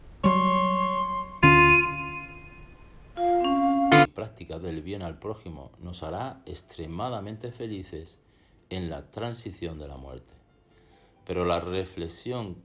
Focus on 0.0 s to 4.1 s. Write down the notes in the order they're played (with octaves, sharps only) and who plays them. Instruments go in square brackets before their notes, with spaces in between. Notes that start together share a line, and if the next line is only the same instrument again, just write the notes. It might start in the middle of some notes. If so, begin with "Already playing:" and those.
[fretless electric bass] F#3 G3 [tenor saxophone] C#5 [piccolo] C6
[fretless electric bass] D2 D3 C#4 [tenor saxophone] F4 [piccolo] D#7
[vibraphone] F4 [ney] F5
[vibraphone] C4 C#4
[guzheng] D3 B3 [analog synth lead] F4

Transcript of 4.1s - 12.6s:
práctica del bien al prójimo nos hará extremadamente felices en la transición de la muerte. Pero la reflexión